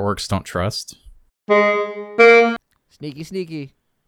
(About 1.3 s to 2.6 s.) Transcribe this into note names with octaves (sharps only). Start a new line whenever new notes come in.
G#3
A#3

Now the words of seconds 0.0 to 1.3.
orcs don't trust